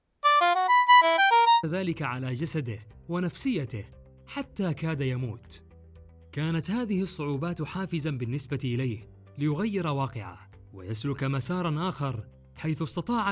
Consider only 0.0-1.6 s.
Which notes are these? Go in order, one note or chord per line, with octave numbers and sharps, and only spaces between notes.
D5
F4
F#4
B5
B5
E4
G5
A#4
A#5